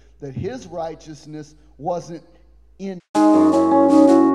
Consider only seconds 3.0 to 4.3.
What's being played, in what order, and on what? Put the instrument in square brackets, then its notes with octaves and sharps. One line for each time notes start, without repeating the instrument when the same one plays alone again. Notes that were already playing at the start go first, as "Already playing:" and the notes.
[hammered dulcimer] G#3 [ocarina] D#4
[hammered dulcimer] F#2
[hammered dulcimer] C#4 [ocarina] E4
[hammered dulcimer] C#4
[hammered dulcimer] C#4 [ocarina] D#4
[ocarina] E4 [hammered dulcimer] F#4